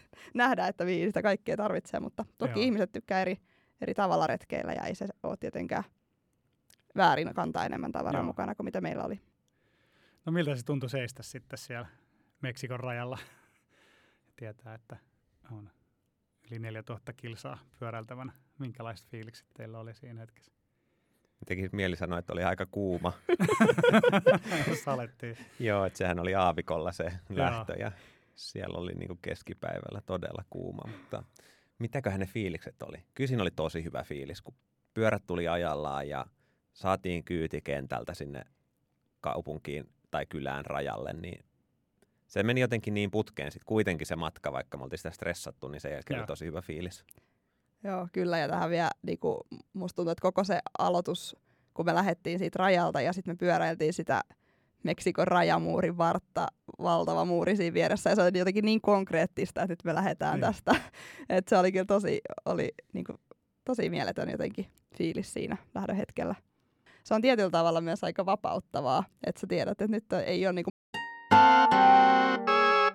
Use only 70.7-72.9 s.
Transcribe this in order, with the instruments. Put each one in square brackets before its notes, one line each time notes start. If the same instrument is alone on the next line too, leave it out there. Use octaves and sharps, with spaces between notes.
[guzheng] A#5
[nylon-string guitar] A#3 A5 [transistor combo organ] C4 F5 F#5
[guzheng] G3 [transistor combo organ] C4 F#4
[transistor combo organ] G#4 C#5 E6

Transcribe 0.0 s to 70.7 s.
nähdä, että mihin sitä kaikkea tarvitsee, mutta toki Joo. ihmiset tykkää eri, eri tavalla retkeillä ja ei se ole tietenkään väärin kantaa enemmän tavaraa Joo. mukana kuin mitä meillä oli. No miltä se tuntui seistä sitten siellä Meksikon rajalla ja tietää, että on yli 4000 kilsaa pyöräiltävänä. Minkälaiset fiilikset teillä oli siinä hetkessä? Teki mieli sanoa, että oli aika kuuma. Salettiin. Joo, että sehän oli aavikolla se lähtö ja siellä oli niinku keskipäivällä todella kuuma, mutta mitäköhän ne fiilikset oli? Kyllä siinä oli tosi hyvä fiilis, kun pyörät tuli ajallaan ja saatiin kyyti kentältä sinne kaupunkiin tai kylään rajalle, niin se meni jotenkin niin putkeen sitten kuitenkin se matka, vaikka me oltiin sitä stressattu, niin sen jälkeen Joo. oli tosi hyvä fiilis. Joo, kyllä. Ja tähän vielä, niin kuin, musta tuntuu, että koko se aloitus, kun me lähdettiin siitä rajalta ja sitten me pyöräiltiin sitä Meksikon rajamuurin vartta, valtava muuri siinä vieressä. Ja se oli jotenkin niin konkreettista, että nyt me lähdetään Niin. tästä. että se oli kyllä tosi, oli, niin kuin, tosi mieletön jotenkin fiilis siinä lähdön hetkellä. Se on tietyllä tavalla myös aika vapauttavaa, että sä tiedät, että nyt ei ole niinku